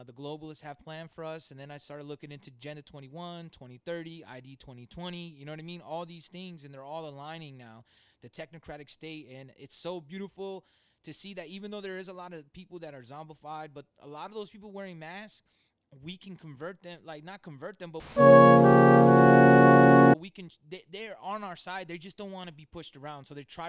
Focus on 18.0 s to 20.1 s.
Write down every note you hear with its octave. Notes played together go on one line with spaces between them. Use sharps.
C#3 F3 A#3 C#4 C#5
G4
F#4